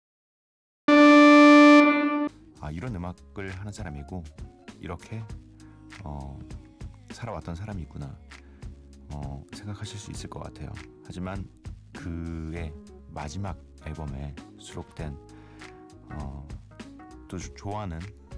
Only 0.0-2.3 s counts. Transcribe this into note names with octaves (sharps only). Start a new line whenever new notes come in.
D4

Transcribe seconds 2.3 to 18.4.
아 이런 음악을 하는 사람이고 이렇게 어, 살아왔던 사람이 있구나 어, 생각하실 수 있을 것 같아요. 하지만 그의 마지막 앨범에 수록된 어, 또 좋아하는